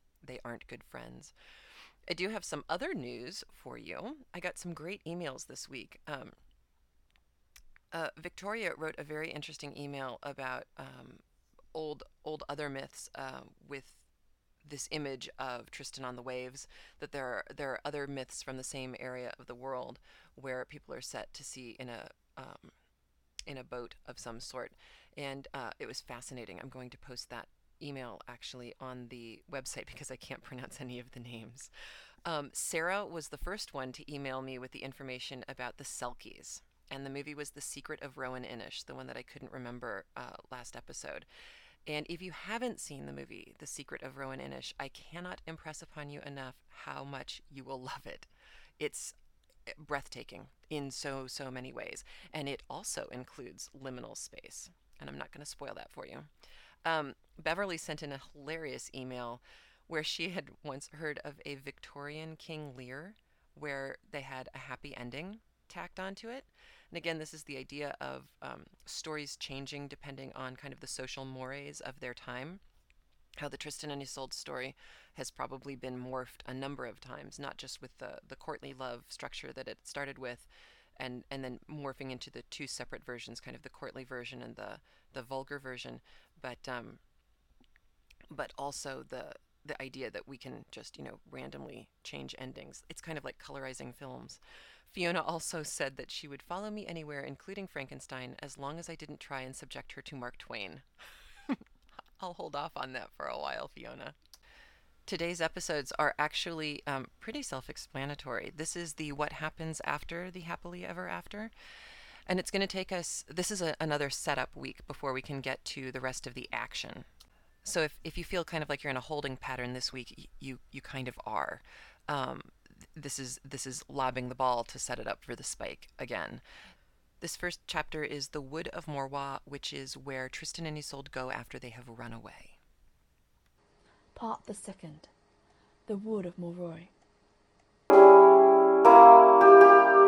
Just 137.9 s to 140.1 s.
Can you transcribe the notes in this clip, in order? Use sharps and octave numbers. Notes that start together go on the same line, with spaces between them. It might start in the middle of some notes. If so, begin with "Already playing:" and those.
Already playing: G3 C#4 E4 G#4
A#3 E4
G4
G4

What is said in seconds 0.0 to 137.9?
they aren't good friends. I do have some other news for you. I got some great emails this week. Um, uh, Victoria wrote a very interesting email about um, old old other myths uh, with this image of Tristan on the waves. That there are there are other myths from the same area of the world where people are set to sea in a um, in a boat of some sort, and uh, it was fascinating. I'm going to post that email actually on the website because I can't pronounce any of the names. Um, Sarah was the first one to email me with the information about the Selkies. And the movie was The Secret of Roan Inish, the one that I couldn't remember uh, last episode. And if you haven't seen the movie The Secret of Roan Inish, I cannot impress upon you enough how much you will love it. It's breathtaking in so, so many ways. And it also includes liminal space. And I'm not going to spoil that for you. Um, Beverly sent in a hilarious email where she had once heard of a Victorian King Lear where they had a happy ending tacked onto it. And again, this is the idea of um, stories changing depending on kind of the social mores of their time. How the Tristan and Isolde story has probably been morphed a number of times, not just with the, the courtly love structure that it started with, and, and then morphing into the two separate versions, kind of the courtly version and the, the vulgar version, but um, but also the the idea that we can just you know randomly change endings. It's kind of like colorizing films. Fiona also said that she would follow me anywhere, including Frankenstein, as long as I didn't try and subject her to Mark Twain. I'll hold off on that for a while, Fiona. Today's episodes are actually um, pretty self explanatory. This is the What Happens After the Happily Ever After. And it's going to take us, this is a, another setup week before we can get to the rest of the action. So if, if you feel kind of like you're in a holding pattern this week, you, you kind of are. Um, this is this is lobbing the ball to set it up for the spike again. This first chapter is the Wood of Morois, which is where Tristan and Isolde go after they have run away. Part the second. The Wood of Morois.